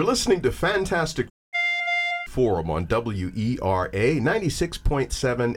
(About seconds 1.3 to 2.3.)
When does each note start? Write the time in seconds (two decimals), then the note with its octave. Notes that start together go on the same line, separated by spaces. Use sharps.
1.54 F5
1.86 F5